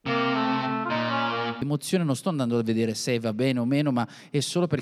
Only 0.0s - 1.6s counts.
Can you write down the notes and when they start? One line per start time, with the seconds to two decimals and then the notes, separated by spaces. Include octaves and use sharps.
0.06 C3 A#3
0.35 A3
0.62 A3
0.85 F4
0.90 A#2 D#4
1.10 C#4
1.31 A#3